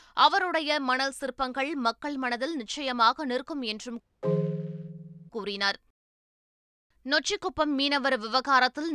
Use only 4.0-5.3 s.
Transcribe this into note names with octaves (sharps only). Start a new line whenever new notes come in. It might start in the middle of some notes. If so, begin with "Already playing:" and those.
D#3 F3 G#4 C5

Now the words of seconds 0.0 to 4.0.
அவருடைய மணல் சிற்பங்கள் மக்கள் மனதில் நிச்சயமாக நிற்கும் என்றும்